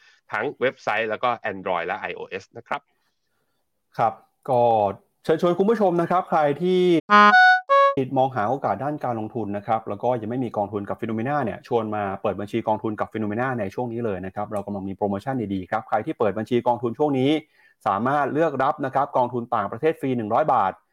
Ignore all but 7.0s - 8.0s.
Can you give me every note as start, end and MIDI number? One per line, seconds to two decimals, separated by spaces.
7.11 7.30 56
7.32 7.55 78
7.70 7.88 73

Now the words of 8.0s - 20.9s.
มองหาโอกาสด้านการลงทุนนะครับ แล้วก็ยังไม่มีกองทุนกับ Finnomena เนี่ยชวนมาเปิดบัญชีกองทุนกับ Finnomena ในช่วงนี้เลยนะครับ เรากำลังมีโปรโมชั่นดีๆครับ ใครที่เปิดบัญชีกองทุนช่วงนี้ สามารถเลือกรับนะครับกองทุนต่างประเทศฟรี 100 บาท